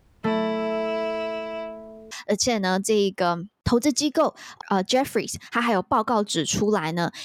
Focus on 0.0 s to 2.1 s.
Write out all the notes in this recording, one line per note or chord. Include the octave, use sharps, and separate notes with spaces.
A3 E4